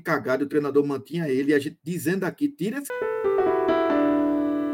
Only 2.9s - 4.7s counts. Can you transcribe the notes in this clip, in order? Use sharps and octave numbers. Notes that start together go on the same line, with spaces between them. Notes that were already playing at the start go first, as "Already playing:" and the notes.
Already playing: B4
A4
G4
F#4
E4
E4
D4